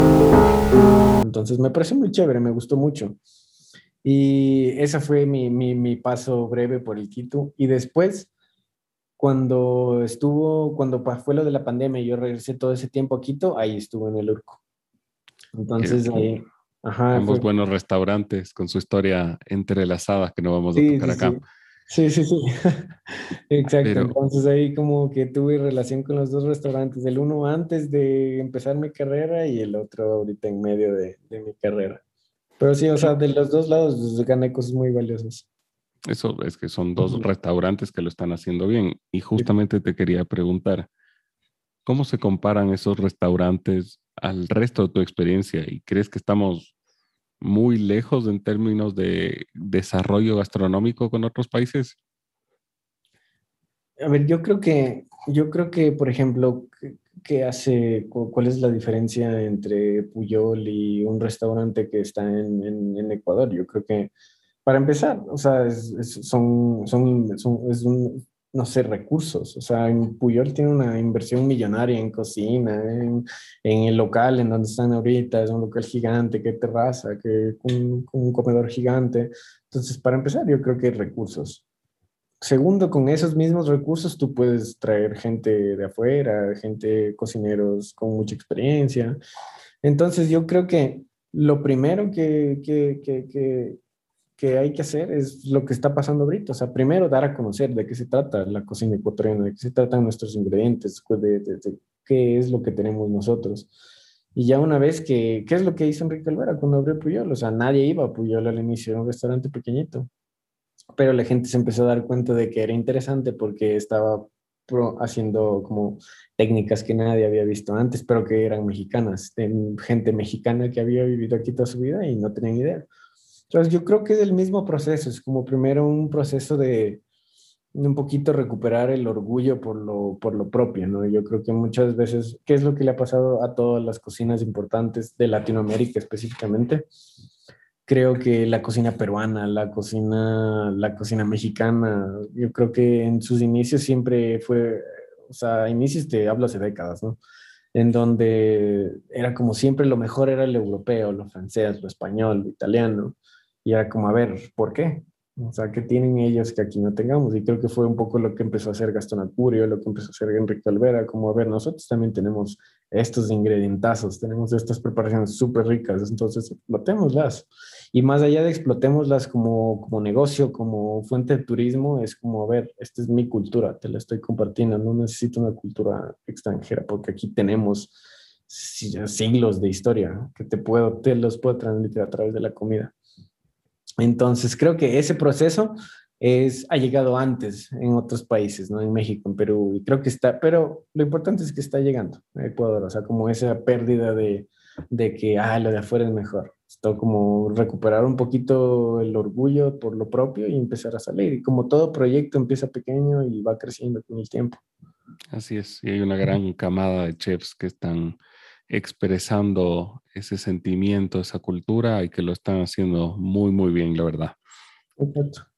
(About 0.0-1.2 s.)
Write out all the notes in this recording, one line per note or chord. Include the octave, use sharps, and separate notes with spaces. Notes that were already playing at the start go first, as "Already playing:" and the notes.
Already playing: C#2 C3 D#3 A4
A4
C#2 G#4
B2 G#3 G4